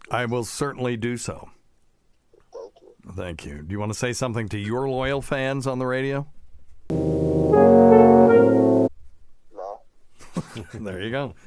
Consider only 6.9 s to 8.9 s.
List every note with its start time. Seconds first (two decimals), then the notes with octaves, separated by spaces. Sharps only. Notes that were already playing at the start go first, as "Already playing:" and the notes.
Already playing: E2 C3 D#3 F#3
7.52 F#2 C#3 F#3 A#3 G#4
7.89 A4
8.27 A2 F#3 A3 C4 A#4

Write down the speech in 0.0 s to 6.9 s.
I will certainly do so. Thank you. Do you want to say something to your loyal fans on the radio?